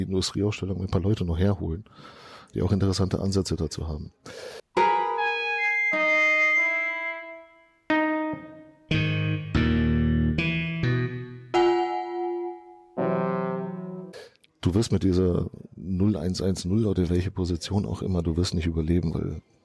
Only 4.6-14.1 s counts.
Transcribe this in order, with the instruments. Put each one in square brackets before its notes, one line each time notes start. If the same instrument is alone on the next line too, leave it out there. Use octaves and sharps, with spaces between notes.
[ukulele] G#4 A#4 B4 [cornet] B5
[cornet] G#5
[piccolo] C7
[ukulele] D#4 [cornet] D#5
[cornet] E4
[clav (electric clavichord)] D#4
[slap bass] G#2 D#3
D#2 A#2 D#3
E3
B2
[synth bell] F4 F#5 G#5
[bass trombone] C3 [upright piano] E3 F#3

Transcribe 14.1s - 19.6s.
Du wirst mit dieser 0110 oder welche Position auch immer, du wirst nicht überleben, weil